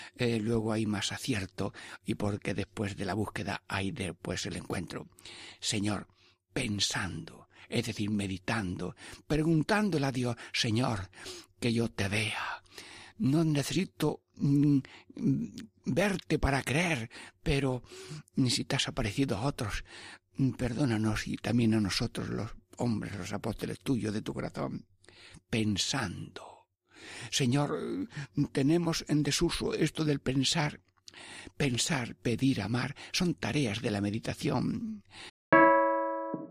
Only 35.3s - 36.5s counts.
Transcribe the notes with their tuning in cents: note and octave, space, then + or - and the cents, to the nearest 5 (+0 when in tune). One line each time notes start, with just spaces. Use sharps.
E4 -15 C#5 +0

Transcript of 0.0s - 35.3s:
eh, luego hay más acierto, y porque después de la búsqueda hay después el encuentro. Señor, pensando, es decir, meditando, preguntándole a Dios, Señor, que yo te vea. No necesito mm, mm, verte para creer, pero si te has aparecido a otros, mm, perdónanos y también a nosotros, los hombres, los apóstoles tuyos de tu corazón, pensando, Señor, tenemos en desuso esto del pensar. Pensar, pedir, amar son tareas de la meditación.